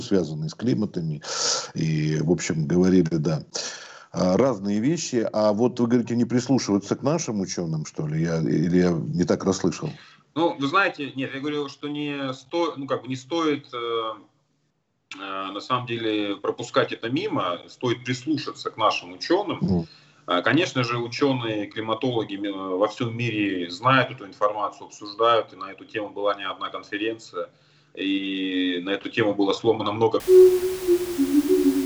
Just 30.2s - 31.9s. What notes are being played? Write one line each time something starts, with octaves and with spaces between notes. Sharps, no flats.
F#4
F4
C#4
D4
F#4
C#4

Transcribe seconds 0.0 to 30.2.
связаны с климатами, и, в общем, говорили, да. А, разные вещи. А вот вы говорите, не прислушиваться к нашим ученым, что ли? Я, или я не так расслышал? Ну, вы знаете, нет, я говорил, что не, сто, ну, как бы не стоит э, э, на самом деле пропускать это мимо, стоит прислушаться к нашим ученым. Mm. Конечно же, ученые, климатологи э, во всем мире знают эту информацию, обсуждают, и на эту тему была не одна конференция, и на эту тему было сломано много